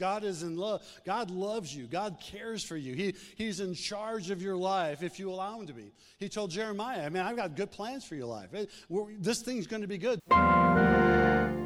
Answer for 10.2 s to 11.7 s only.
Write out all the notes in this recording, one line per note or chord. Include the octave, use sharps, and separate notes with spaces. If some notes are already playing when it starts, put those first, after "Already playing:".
D#2 F3 G3 A#3 B3 C5 F5
D2 F4 A#4 F#5